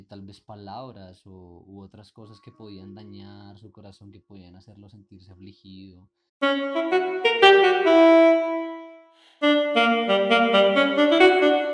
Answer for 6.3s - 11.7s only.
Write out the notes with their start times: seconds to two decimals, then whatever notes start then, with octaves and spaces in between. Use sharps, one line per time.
6.42 C#4
6.75 E4
6.92 F#4
7.25 A#4
7.42 G4
7.63 F#4
7.86 E4
9.42 D4
9.76 A#3
10.09 G3
10.30 A#3
10.53 G3
10.76 C#4
10.97 D4
11.11 E4
11.20 F#4
11.41 D4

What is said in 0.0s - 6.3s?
tal vez palabras o, u otras cosas que podían dañar su corazón, que podían hacerlo sentirse afligido,